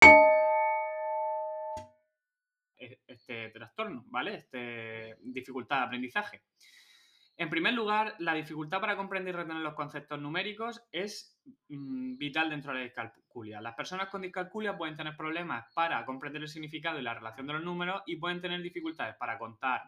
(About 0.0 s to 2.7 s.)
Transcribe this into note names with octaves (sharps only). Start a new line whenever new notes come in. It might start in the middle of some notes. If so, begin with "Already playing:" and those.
D#5 A5 C#7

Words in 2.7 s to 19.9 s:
e, este trastorno, ¿vale? Esta dificultad de aprendizaje. En primer lugar, la dificultad para comprender y retener los conceptos numéricos es mm, vital dentro de la discalculia. Las personas con discalculia pueden tener problemas para comprender el significado y la relación de los números y pueden tener dificultades para contar,